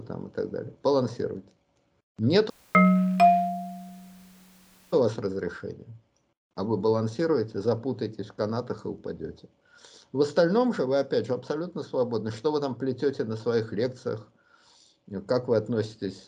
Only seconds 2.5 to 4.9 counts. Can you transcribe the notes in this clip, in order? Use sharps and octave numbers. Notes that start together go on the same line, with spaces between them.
F#3
F5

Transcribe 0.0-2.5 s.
там и так далее. Балансируйте. Нет